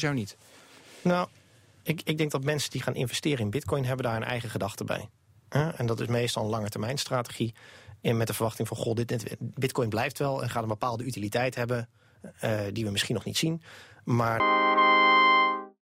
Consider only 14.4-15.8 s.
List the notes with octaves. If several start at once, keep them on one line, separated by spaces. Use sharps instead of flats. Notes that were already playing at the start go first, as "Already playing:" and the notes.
Already playing: G#3 C4 D#4 G4 C6
C6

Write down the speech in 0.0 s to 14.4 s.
jou niet? Nou, ik, ik denk dat mensen die gaan investeren in bitcoin... hebben daar een eigen gedachte bij. En dat is meestal een lange termijn strategie. En met de verwachting van, goh, dit, bitcoin blijft wel... en gaat een bepaalde utiliteit hebben... Uh, die we misschien nog niet zien. Maar